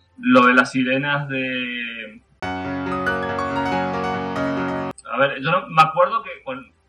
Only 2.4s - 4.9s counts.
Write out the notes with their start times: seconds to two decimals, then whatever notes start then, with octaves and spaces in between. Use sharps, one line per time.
2.42 F#2 F#5
2.65 C#3
2.86 F#3
2.92 D#6
3.06 A#3 F#6
3.23 G#6
3.29 F#2
3.39 C#6
3.50 C#3
3.56 A#5
3.65 F#5
3.71 F#3 G#5
3.93 A#3
4.04 F#5
4.14 F#2
4.36 C#3 D#5
4.57 F#3
4.68 D#5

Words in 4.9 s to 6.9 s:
A ver, yo no- me acuerdo que con,